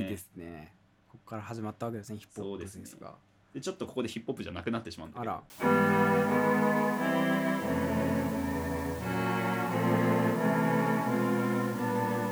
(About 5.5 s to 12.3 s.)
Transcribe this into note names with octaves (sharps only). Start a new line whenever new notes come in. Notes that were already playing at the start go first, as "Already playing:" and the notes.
G#2 E3 G3 B3
D#3 G#3 B3
E3 G3 C4 E4 G4
F2 C3 E3 A3 C#4
E2 C#3 E3
A#2 F#3 A#3 C#4 F#4
A#2 F3 A3 C4
C3 E3 A3 C#4
B2 G#3 C4 F4
A#2 G3 B3 D4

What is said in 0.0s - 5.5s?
いいですね。ここから始まったわけですねヒップホップですが。でちょっとここでヒップホップじゃなくなってしまうんだけどあら。